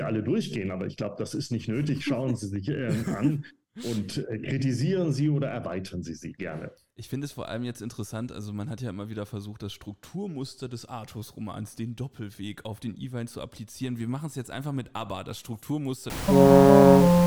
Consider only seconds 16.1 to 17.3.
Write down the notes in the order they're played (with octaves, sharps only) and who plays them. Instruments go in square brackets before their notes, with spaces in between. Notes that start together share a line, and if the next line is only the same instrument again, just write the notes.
[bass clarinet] G3
[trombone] C#3 [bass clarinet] F#3
[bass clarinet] F#3
G3
F#3
F3